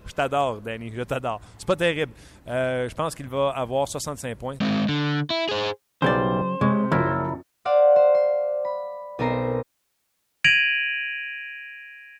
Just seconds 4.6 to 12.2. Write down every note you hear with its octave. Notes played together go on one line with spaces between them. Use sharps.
G#3 C4
D3
E4
G#4 C5
B1 C#3 F#3 G3 C5 D5 G5
C3 G#3 C#5
A#1 F#2 C#3 F3 E4 A#4
C5 D5 F5 F#5
C5
C6
B5
B1 B3 C4 A#4 A#5 C7
G#6 A#6 D7 D#7 F7 F#7